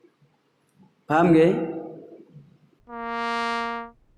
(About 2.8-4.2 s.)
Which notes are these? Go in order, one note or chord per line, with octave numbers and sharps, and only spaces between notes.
A#3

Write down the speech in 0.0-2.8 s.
Paham nggih?